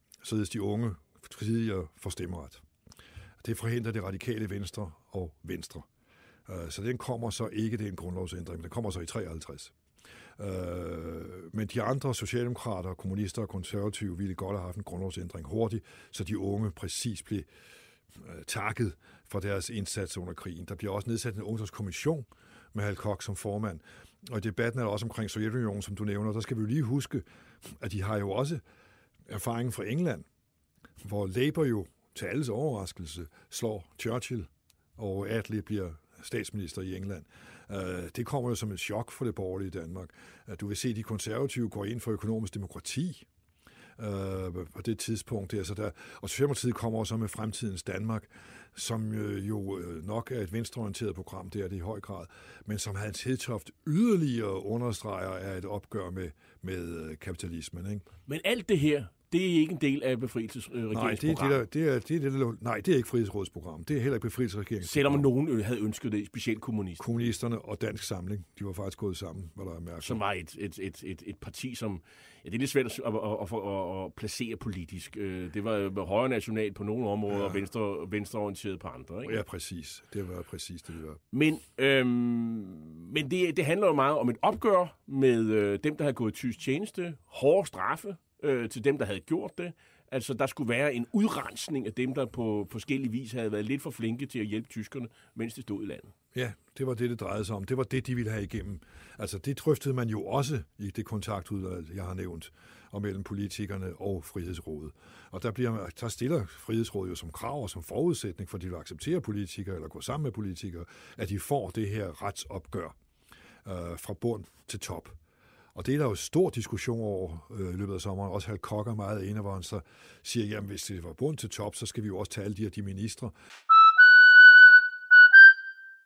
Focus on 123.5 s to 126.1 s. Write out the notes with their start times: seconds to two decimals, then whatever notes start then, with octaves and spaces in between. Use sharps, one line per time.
123.70 E6
123.98 F#6
125.11 F#6
125.33 G6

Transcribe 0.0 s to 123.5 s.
således de unge tidligere får stemmeret. Det forhindrer det radikale venstre og venstre. Øh, så den kommer så ikke, det er en grundlovsændring, men den kommer så i 53. Øh, men de andre socialdemokrater, kommunister og konservative ville godt have haft en grundlovsændring hurtigt, så de unge præcis blev øh, takket for deres indsats under krigen. Der bliver også nedsat en ungdomskommission med Hal Koch som formand. Og i debatten er der også omkring Sovjetunionen, som du nævner, der skal vi jo lige huske, at de har jo også erfaring fra England, hvor Labour jo til alles overraskelse slår Churchill, og Attlee bliver statsminister i England. Øh, det kommer jo som et chok for det borgerlige Danmark. Øh, du vil se, at de konservative går ind for økonomisk demokrati, øh, på det tidspunkt. Der, så der, og Socialdemokratiet kommer også med Fremtidens Danmark, som øh, jo øh, nok er et venstreorienteret program, det er det i høj grad, men som Hans Hedtoft yderligere understreger er et opgør med, med kapitalismen. Ikke? Men alt det her, det er ikke en del af befrielsesregeringsprogrammet. Nej, det er, det, der, det, er, det, er det, der, nej, det er ikke frihedsrådsprogram. Det er heller ikke befrielsesregeringsprogram. Selvom nogen havde ønsket det, specielt kommunister. Kommunisterne og Dansk Samling, de var faktisk gået sammen, hvad der er mærkeligt. Som var et, et, et, et, et parti, som... Ja, det er lidt svært at, at, at, at, at placere politisk. Øh, det var højre national på nogle områder, ja. og venstre, venstreorienteret på andre. Ikke? Ja, præcis. Det var præcis det, det var. Men, øhm, men det, det handler jo meget om et opgør med øh, dem, der har gået tysk tjeneste, hårde straffe, øh, til dem, der havde gjort det. Altså, der skulle være en udrensning af dem, der på forskellige vis havde været lidt for flinke til at hjælpe tyskerne, mens de stod i landet. Ja, det var det, det drejede sig om. Det var det, de ville have igennem. Altså, det drøftede man jo også i det kontaktudvalg, jeg har nævnt, og mellem politikerne og Frihedsrådet. Og der, bliver, der stiller Frihedsrådet jo som krav og som forudsætning, for de vil acceptere politikere eller gå sammen med politikere, at de får det her retsopgør øh, fra bund til top. Og det er der jo stor diskussion over øh, løbet af sommeren. Også Hal Kokker meget ene, hvor han så siger, jamen hvis det var bund til top, så skal vi jo også tage alle de her de ministre,